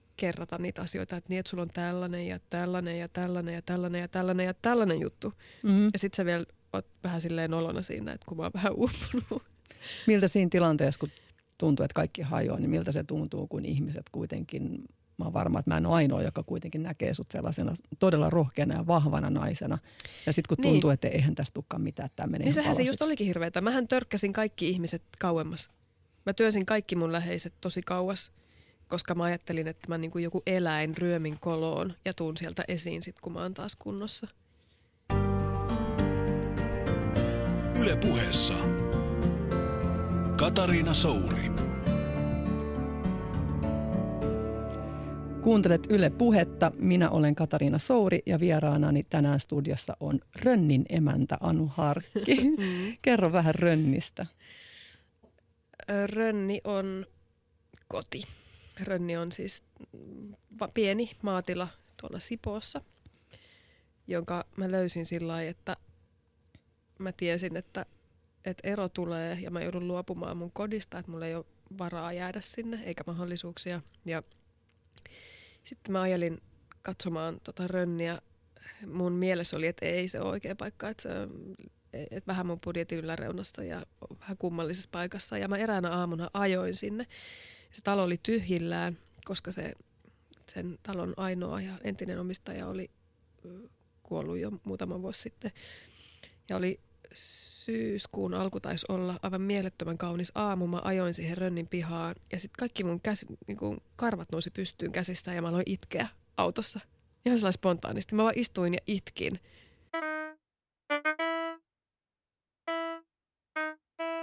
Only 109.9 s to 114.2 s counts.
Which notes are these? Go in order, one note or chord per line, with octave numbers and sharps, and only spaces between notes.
E4
D#4
D4
D#4
E4
E4
D#4
E4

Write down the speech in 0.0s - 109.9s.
kerrata niitä asioita, että niin, että sulla on tällainen ja tällainen ja tällainen ja tällainen ja tällainen ja tällainen juttu. Mm. Ja sitten sä vielä oot vähän silleen olona siinä, että kun mä oon vähän uupunut. Miltä siinä tilanteessa, kun tuntuu, että kaikki hajoaa, niin miltä se tuntuu, kun ihmiset kuitenkin mä oon varma, että mä en ole ainoa, joka kuitenkin näkee sut sellaisena todella rohkeana ja vahvana naisena. Ja sitten kun tuntuu, niin. että eihän tästä tulekaan mitään, että tämä menee Niin sehän se just olikin hirveätä. Mähän törkkäsin kaikki ihmiset kauemmas. Mä työsin kaikki mun läheiset tosi kauas, koska mä ajattelin, että mä niin kuin joku eläin ryömin koloon ja tuun sieltä esiin sit, kun mä oon taas kunnossa. Yle puheessa Katariina Souri. Kuuntelet Yle Puhetta. Minä olen Katariina Souri ja vieraanani tänään studiossa on Rönnin emäntä Anu Harkki. Kerro vähän Rönnistä. Rönni on koti. Rönni on siis pieni maatila tuolla Sipoossa, jonka mä löysin sillä lailla, että mä tiesin, että, että ero tulee ja mä joudun luopumaan mun kodista, että mulla ei ole varaa jäädä sinne eikä mahdollisuuksia. Ja sitten mä ajelin katsomaan tota rönniä. Mun mielessä oli, että ei se ole oikea paikka, että, se, että vähän mun budjetin yläreunassa ja vähän kummallisessa paikassa. Ja mä eräänä aamuna ajoin sinne. Se talo oli tyhjillään, koska se, sen talon ainoa ja entinen omistaja oli kuollut jo muutama vuosi sitten. Ja oli syyskuun alku taisi olla aivan mielettömän kaunis aamu. Mä ajoin siihen rönnin pihaan ja sitten kaikki mun käsi, niin kuin karvat nousi pystyyn käsistä ja mä aloin itkeä autossa. Ihan sellainen spontaanisti. Mä vaan istuin ja itkin.